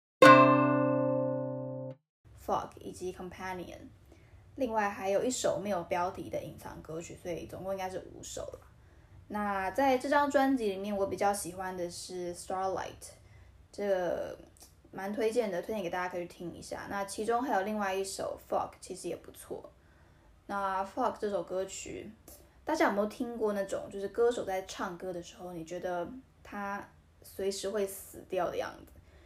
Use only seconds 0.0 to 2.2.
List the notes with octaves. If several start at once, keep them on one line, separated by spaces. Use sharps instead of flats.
C3 D4 C5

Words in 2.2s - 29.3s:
Fog 以及 Companion。另外还有一首没有标题的隐藏歌曲，所以总共应该是五首了。那在这张专辑里面，我比较喜欢的是《Starlight》，这蛮推荐的，推荐给大家可以去听一下。那其中还有另外一首《Fog》，其实也不错。那《Fog》这首歌曲，大家有没有听过那种，就是歌手在唱歌的时候，你觉得他随时会死掉的样子，